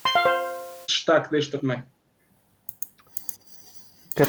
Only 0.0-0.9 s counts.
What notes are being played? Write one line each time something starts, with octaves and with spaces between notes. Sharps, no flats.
C6
F5
C5